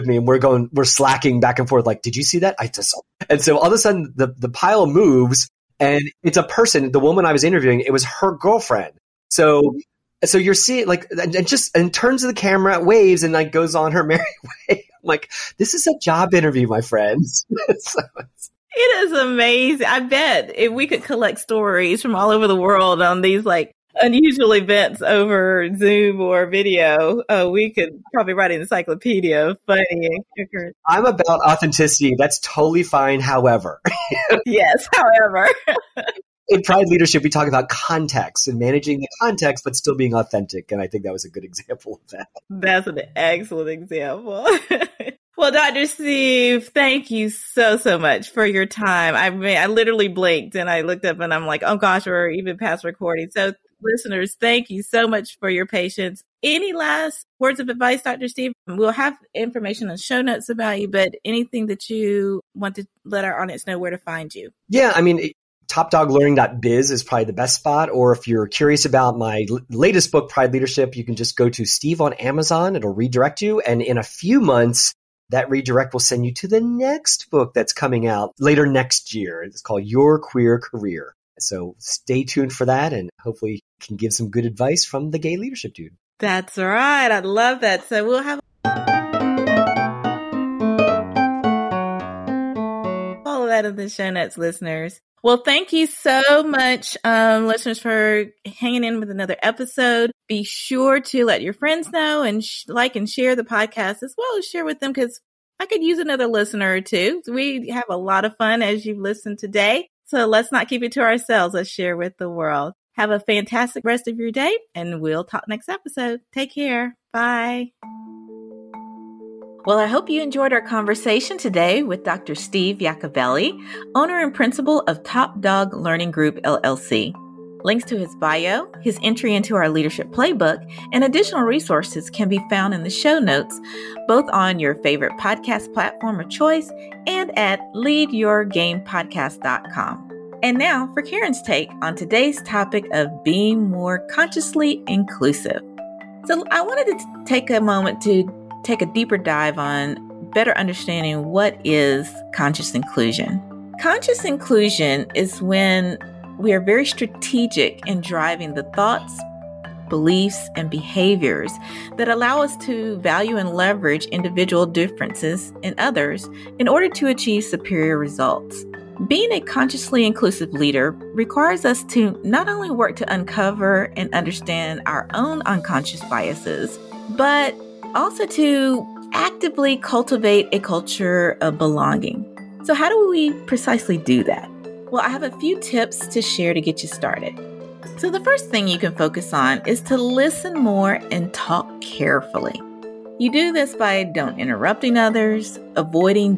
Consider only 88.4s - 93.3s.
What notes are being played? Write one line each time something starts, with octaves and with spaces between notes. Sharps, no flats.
B2 G5
F#5
G5
D#4
E5
C4 F#5
C5
A3 D#5
E5
F#5
B2 G5
D#4 F#5
C4
A3
D#5
F#2 E5
C4 G5
A3 F#5
F#3
F#2
C4
A3
F#3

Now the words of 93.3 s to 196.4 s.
all of that in the show notes, listeners. Well, thank you so much, um, listeners, for hanging in with another episode. Be sure to let your friends know and sh- like and share the podcast as well as share with them because I could use another listener or two. We have a lot of fun as you've listened today. So let's not keep it to ourselves. Let's share with the world. Have a fantastic rest of your day, and we'll talk next episode. Take care. Bye. Well, I hope you enjoyed our conversation today with Dr. Steve Yacovelli, owner and principal of Top Dog Learning Group LLC. Links to his bio, his entry into our leadership playbook, and additional resources can be found in the show notes, both on your favorite podcast platform of choice and at leadyourgamepodcast.com. And now for Karan's take on today's topic of being more consciously inclusive. So, I wanted to take a moment to take a deeper dive on better understanding what is conscious inclusion. Conscious inclusion is when we are very strategic in driving the thoughts, beliefs, and behaviors that allow us to value and leverage individual differences in others in order to achieve superior results. Being a consciously inclusive leader requires us to not only work to uncover and understand our own unconscious biases, but also to actively cultivate a culture of belonging. So, how do we precisely do that? Well, I have a few tips to share to get you started. So, the first thing you can focus on is to listen more and talk carefully. You do this by don't interrupting others, avoiding